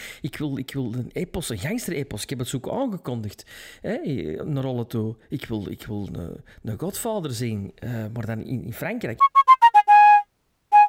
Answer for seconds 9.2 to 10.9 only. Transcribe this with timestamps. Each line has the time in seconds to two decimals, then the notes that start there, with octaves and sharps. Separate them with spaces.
9.21 C#6
9.35 C#6
9.48 C6
9.62 A#5
9.74 G#5
9.88 G#5
10.73 G#5